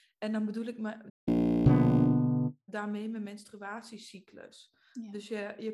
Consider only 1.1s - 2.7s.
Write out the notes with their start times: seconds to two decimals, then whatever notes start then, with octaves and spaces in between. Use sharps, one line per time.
1.28 A#1
1.66 B2 D3 B3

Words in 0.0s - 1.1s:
En dan bedoel ik me,